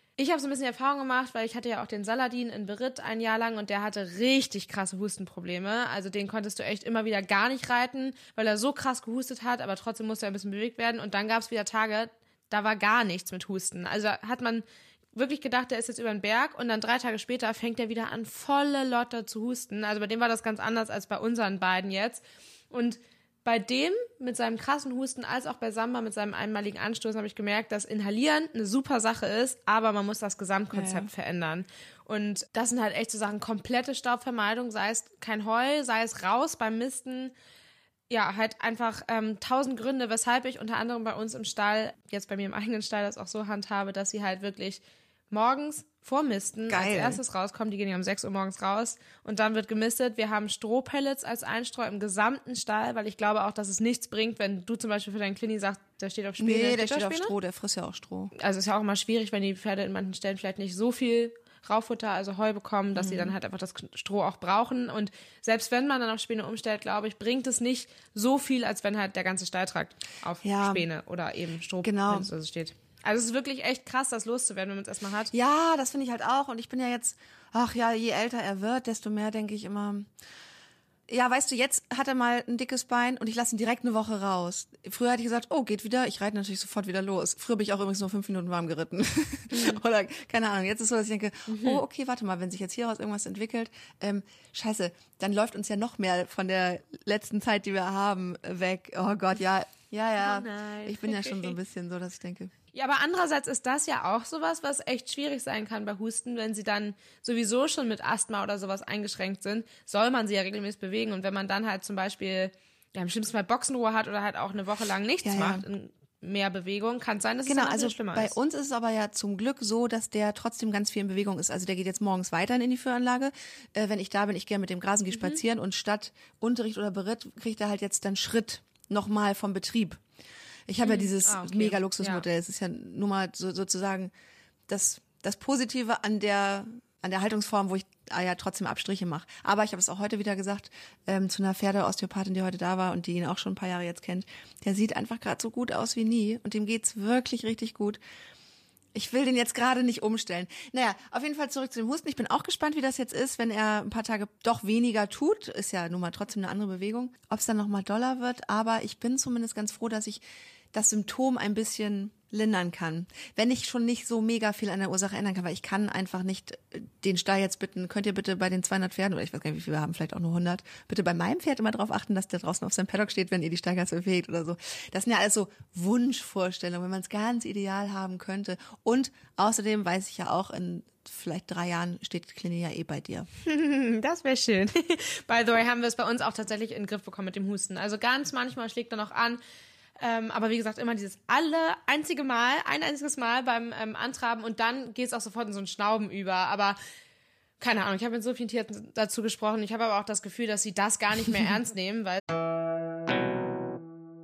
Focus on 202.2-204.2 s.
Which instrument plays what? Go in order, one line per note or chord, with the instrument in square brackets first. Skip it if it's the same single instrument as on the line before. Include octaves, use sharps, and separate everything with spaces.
[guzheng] E3
[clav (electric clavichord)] C2 B2 F#3